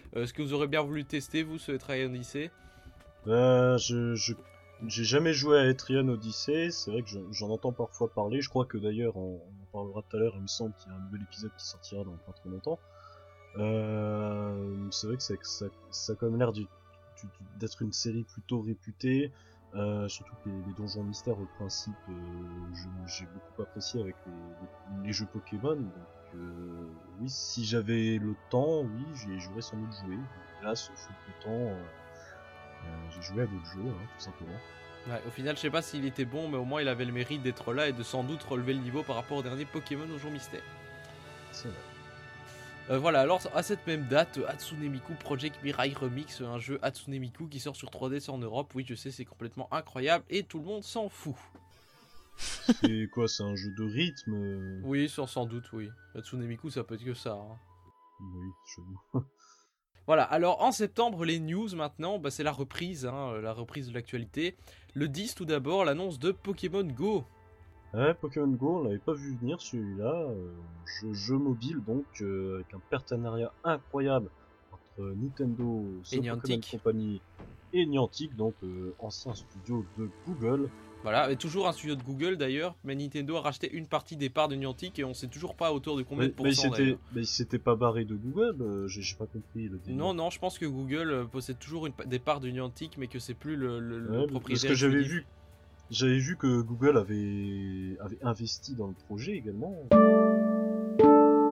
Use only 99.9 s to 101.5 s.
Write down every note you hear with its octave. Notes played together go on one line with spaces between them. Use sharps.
G3 A3 D5
D4 A4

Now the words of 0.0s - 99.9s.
Euh, Est-ce que vous aurez bien voulu tester, vous, ce Etrian Odyssey? Euh, je, j'ai jamais joué à Etrian Odyssey, c'est vrai que je- j'en entends parfois parler, je crois que d'ailleurs on, en parlera tout à l'heure, il me semble qu'il y a un nouvel épisode qui sortira dans pas trop longtemps. C'est vrai que ça, ça, ça a quand même l'air d'être une série plutôt réputée, euh, surtout que les, les donjons mystères au principe euh, j'ai beaucoup apprécié avec les, les- les jeux Pokémon, donc euh, oui si j'avais le temps, oui j'y j'aurais sans doute joué, là ce faute de temps... euh, euh, j'ai joué à d'autres jeux, hein, tout simplement. Ouais, au final, je sais pas s'il était bon, mais au moins il avait le mérite d'être là et de sans doute relever le niveau par rapport au dernier Pokémon jour mystère. C'est vrai. Euh, voilà, alors à cette même date, Hatsune Miku Project Mirai Remix, un jeu Hatsune Miku qui sort sur 3DS en Europe. Oui, je sais, c'est complètement incroyable et tout le monde s'en fout. C'est quoi, c'est un jeu de rythme euh, Oui, sans, sans doute, oui. Hatsune Miku, ça peut être que ça. hein. Oui, je... Voilà, alors en septembre, les news maintenant, bah, c'est la reprise, hein, la reprise de l'actualité. Le 10 tout d'abord, l'annonce de Pokémon Go. Ouais, Pokémon Go, on l'avait pas vu venir celui-là. euh, jeu, jeu mobile donc, euh, avec un partenariat incroyable entre Nintendo, The Et Pokémon. Company et Niantic, donc euh, ancien studio de Google. Voilà, et toujours un studio de Google d'ailleurs, mais Nintendo a racheté une partie des parts de Niantic et on sait toujours pas autour de combien Mais, de mais il pourcents. mais il s'était pas barré de Google, j'ai pas compris le délire. Non, non, je pense que Google possède toujours une, des parts de Niantic, mais que c'est plus le, le- le Ouais, propriétaire. parce que j'avais vu, j'avais vu que Google avait, avait investi dans le projet également.